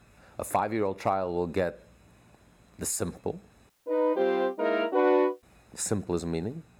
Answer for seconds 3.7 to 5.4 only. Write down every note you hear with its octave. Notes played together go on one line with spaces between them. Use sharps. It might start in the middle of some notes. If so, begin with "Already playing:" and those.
D#4 B4
G3 C4 F4 G4 C5
G#3 A#3 D#4 E4 A#4
D4 F#4 B4